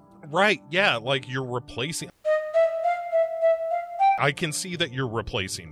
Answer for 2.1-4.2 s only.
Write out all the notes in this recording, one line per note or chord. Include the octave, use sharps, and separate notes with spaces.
D#5
E5
F5
E5
E5
F5
G5